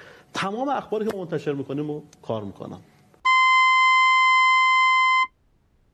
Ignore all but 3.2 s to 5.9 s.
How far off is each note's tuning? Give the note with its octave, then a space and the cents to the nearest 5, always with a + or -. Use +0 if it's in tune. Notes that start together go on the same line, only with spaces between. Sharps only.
C6 -15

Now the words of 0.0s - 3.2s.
تمام اخباری که منتشر می‌کنیم و کار می‌کنم.